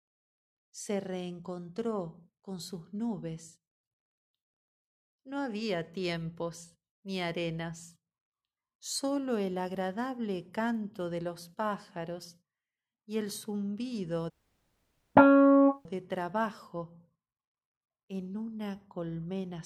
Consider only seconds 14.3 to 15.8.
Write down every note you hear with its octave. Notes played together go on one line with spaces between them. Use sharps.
C#4